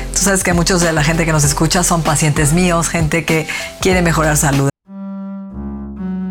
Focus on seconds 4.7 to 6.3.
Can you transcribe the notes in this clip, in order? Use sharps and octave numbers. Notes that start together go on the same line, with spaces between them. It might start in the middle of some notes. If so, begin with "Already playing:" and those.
G3
C#2
F#3